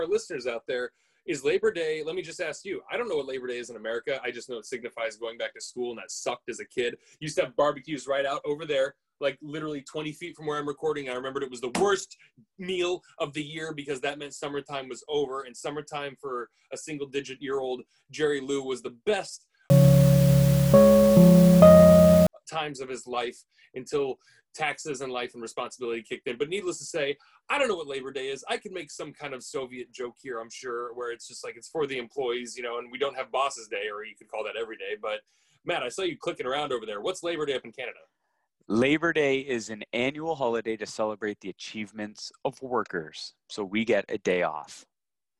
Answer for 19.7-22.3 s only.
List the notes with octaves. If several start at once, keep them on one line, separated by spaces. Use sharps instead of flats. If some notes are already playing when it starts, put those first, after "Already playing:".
Already playing: C#3 F3 C#5
C#2
C#2
G#3 C#5
F3
F2 D#5